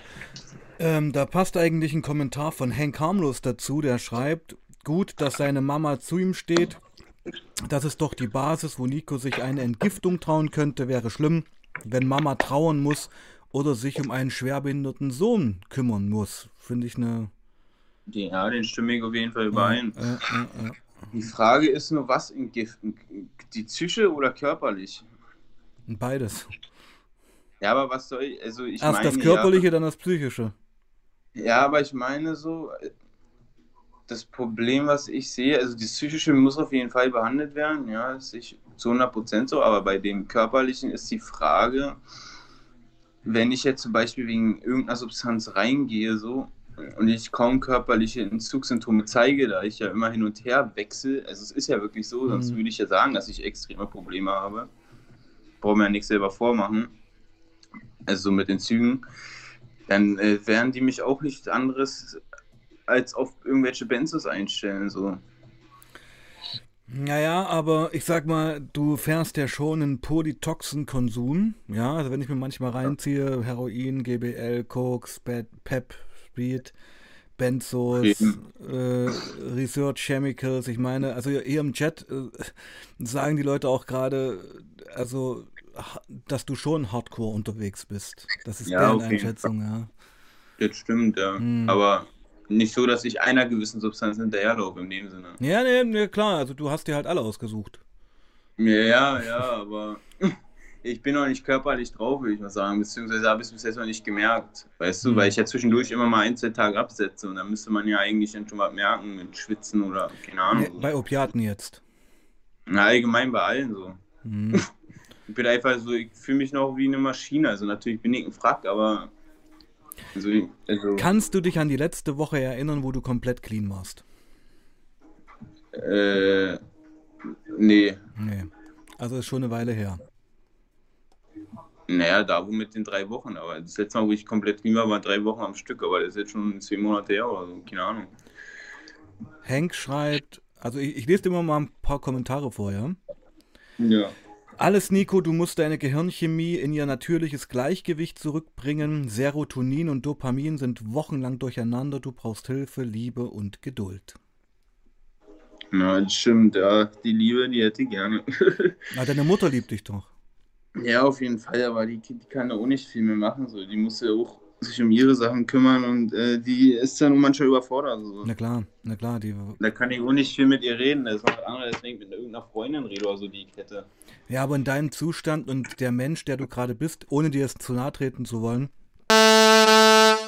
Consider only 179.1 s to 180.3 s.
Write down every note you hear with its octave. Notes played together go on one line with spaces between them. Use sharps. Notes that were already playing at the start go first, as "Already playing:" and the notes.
Already playing: A3
A3